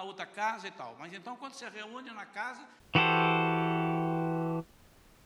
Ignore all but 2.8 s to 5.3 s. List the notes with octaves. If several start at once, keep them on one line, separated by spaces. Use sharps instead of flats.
E3 F#4 G4 A4 C5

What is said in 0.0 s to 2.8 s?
outra casa e tal. Mas então, quando se reúne na casa,